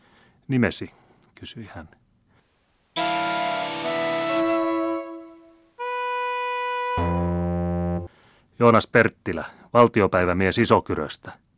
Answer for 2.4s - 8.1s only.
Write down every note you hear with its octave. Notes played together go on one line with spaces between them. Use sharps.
E3 D4 E4 F5
B3 E5
E4 C#5
B4
F2